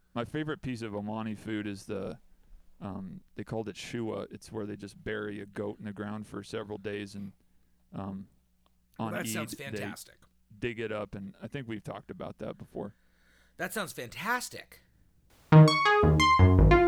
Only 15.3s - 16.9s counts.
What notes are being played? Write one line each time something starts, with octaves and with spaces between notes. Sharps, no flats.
D#3
C#6
G#4
D#2
C6
F#2
G#1
F4